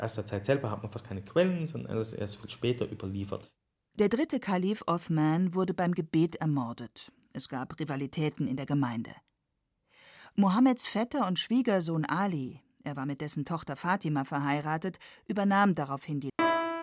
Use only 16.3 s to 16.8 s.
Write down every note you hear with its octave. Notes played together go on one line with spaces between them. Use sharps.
E4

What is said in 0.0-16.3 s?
Aus der Zeit selber hat man fast keine Quellen, sondern alles erst viel später überliefert. Der dritte Kalif Othman wurde beim Gebet ermordet. Es gab Rivalitäten in der Gemeinde. Mohammeds Vetter und Schwiegersohn Ali, er war mit dessen Tochter Fatima verheiratet, übernahm daraufhin die